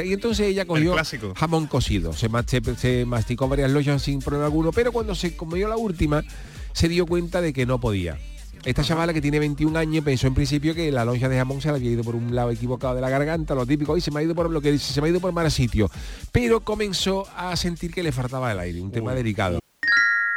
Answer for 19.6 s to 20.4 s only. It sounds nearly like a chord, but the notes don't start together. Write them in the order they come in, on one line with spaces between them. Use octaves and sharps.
A#6 G#6 F6 B6